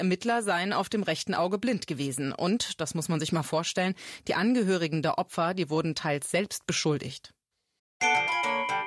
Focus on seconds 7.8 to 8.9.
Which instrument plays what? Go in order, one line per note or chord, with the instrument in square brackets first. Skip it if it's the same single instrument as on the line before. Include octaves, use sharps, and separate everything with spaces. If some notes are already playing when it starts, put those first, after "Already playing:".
[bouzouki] B3 D4 A4 [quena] F#5 [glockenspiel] C7 D7 G7
[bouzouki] D3 F3
[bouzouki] F4 G#5 [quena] B5
[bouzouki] D3 A#3 C#5
D3 G3